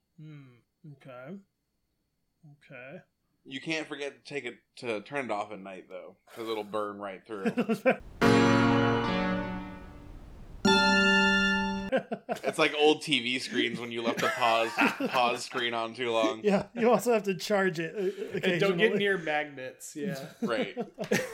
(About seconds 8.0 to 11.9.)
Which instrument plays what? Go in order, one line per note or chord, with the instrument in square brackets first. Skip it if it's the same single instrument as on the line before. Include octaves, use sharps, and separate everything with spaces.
[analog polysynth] A#2 C#4 F#6 [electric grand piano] C#3 F#3 A#3
[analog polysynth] F#3 D4
[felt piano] G3 [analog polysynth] A5 F6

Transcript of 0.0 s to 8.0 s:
Hmm. Okay. Okay. You can't forget to take it to turn it off at night though, because it'll burn right through.